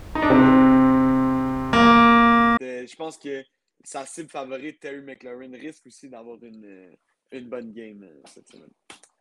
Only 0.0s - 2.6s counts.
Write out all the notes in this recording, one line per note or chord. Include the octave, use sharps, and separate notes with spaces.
D#4
D4
C3 C4
A#3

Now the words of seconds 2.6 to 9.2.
je pense que sa cible favorite, Terry McLaurin, risque aussi d'avoir une, une bonne game cette semaine.